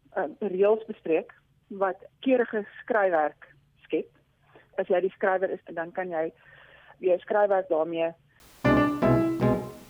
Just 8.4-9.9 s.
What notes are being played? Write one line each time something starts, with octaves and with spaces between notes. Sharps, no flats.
C2 B2 G#3 D4
D4
C2 B2 G#3 E4
C2 B2 G#3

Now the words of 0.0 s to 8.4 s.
uh, reëls bespreek wat keurige skryfwerk skep. As jy die skrywer is, dan kan jy jou skryfwerk daarmee